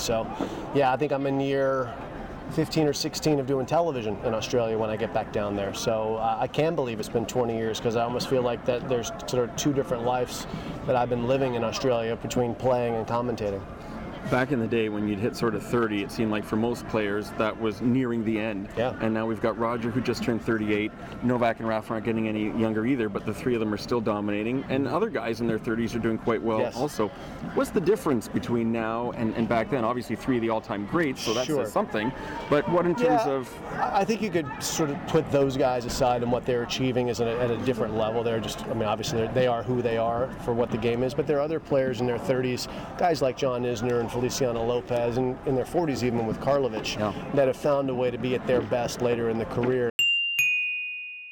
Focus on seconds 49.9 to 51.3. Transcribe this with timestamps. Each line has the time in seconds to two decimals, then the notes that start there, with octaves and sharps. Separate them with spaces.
49.99 F7
50.39 D#7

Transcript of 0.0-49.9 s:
So, yeah, I think I'm in year 15 or 16 of doing television in Australia when I get back down there. So uh, I can believe it's been 20 years because I almost feel like that there's sort of two different lives that I've been living in Australia between playing and commentating back in the day when you'd hit sort of 30, it seemed like for most players that was nearing the end. Yeah. And now we've got Roger who just turned 38. Novak and Rafa aren't getting any younger either, but the three of them are still dominating. And other guys in their 30s are doing quite well yes. also. What's the difference between now and, and back then? Obviously, three of the all-time greats, so that's sure. something. But what in terms yeah, of? I think you could sort of put those guys aside and what they're achieving is at a, at a different level. They're just, I mean, obviously they are who they are for what the game is. But there are other players in their 30s, guys like John Isner and Feliciano Lopez and in their 40s even with Karlovic yeah. that have found a way to be at their best later in the career.